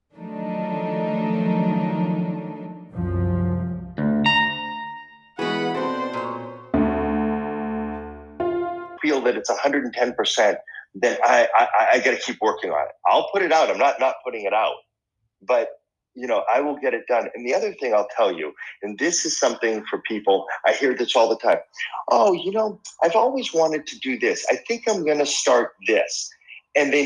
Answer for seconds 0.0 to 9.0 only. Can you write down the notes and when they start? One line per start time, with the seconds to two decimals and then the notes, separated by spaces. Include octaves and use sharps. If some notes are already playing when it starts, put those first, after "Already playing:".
0.14 D#3 F3 F#3 A3 D4 D#4
2.92 C2 F#2 F3
3.98 D2
4.26 A#5
5.39 E3 G#3 B3 F#4 G#4 B4 F#5 B5
5.74 B2 C4 D4 A4 C5
6.13 A#2 C#5
6.74 D2
8.40 F4